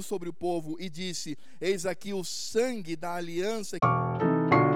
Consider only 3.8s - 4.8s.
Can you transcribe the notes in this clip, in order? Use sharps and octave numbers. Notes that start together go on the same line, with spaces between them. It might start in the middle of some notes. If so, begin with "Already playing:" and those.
E1 F5 C#6 D6 F6
C3 E3 D#4 A4
B1 D3 F4 C#6 C7